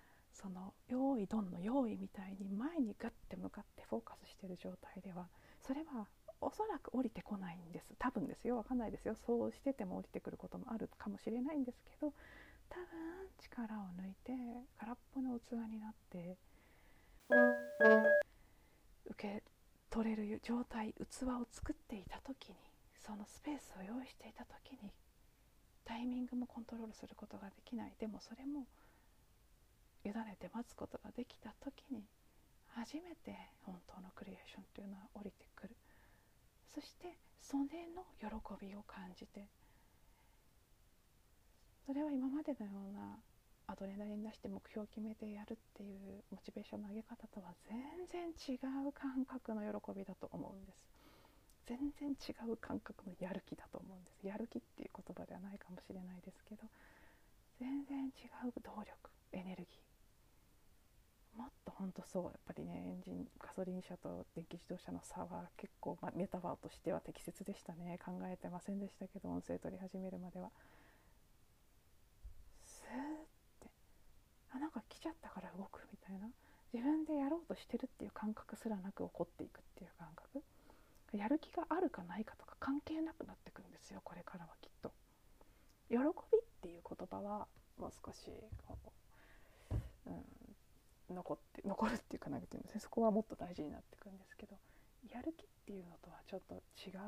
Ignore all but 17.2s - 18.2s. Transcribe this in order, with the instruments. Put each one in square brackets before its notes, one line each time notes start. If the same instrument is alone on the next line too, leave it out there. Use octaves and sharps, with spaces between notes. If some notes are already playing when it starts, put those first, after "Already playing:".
[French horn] B3 [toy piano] D5
[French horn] A3 [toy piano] D5
[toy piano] D5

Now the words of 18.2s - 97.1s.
受け取れる状態器を作っていた時にそのスペースを用意していた時にタイミングもコントロールすることができない。でもそれも委ねて待つことができた時に初めて本当のクリエーションというのは降りてくる。そしてそれの喜びを感じてそれは今までのようなアドレナリン出して目標を決めてやるっていうモチベーションの上げ方とは全然違う感覚の喜びだと思うんです。全然違う感覚のやる気だと思うんです。やる気っていう言葉ではないかもしれないですけど全然違う動力エネルギーもっと本当そう。やっぱりねエンジンガソリン車と電気自動車の差は結構、まあ、メタバーとしては適切でしたね。考えてませんでしたけど音声取り始めるまでは。スーって。あなんか来ちゃったから動くみたいな。自分でやろうとしてるっていう感覚すらなく起こっていくっていう感覚。やる気があるかないかとか関係なくなってくるんですよこれからはきっと。喜びっていう言葉はもう少しこう、うん、残って 残るっていうかなていうんですねそこはもっと大事になってくんですけどやる気っていうのとはちょっと違